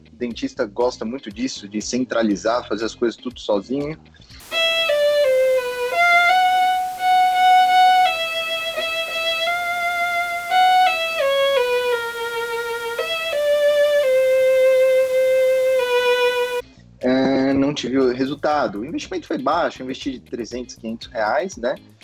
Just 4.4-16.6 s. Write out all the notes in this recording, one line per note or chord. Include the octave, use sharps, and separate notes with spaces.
E5
D5
C5
B4
F5
F#5
F#5
F#5
F#5
E5
E5
E5
F5
F#5
E5
C#5
B4
A#4
E5
D5
C5
C5
B4